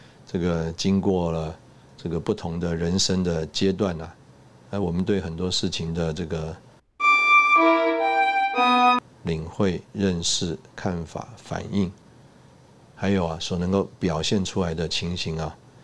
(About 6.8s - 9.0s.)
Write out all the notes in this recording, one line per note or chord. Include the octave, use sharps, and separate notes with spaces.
D6
E4 A#4
G5
B3 D#6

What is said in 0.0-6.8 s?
这个经过了这个不同的人生的阶段啊，哎，我们对很多事情的这个